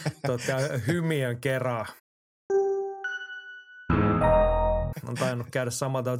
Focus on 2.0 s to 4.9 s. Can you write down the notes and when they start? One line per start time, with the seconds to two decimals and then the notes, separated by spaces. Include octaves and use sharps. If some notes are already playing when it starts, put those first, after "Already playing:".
2.50 G4
3.04 F#6
3.90 E2 G#2
4.21 E1 D#5 A#5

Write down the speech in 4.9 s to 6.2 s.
on tainnut käydä samalta.